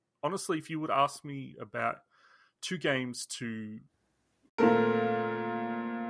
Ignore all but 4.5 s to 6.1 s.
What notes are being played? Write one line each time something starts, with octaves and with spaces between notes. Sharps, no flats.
A#2 A3 C4 A#4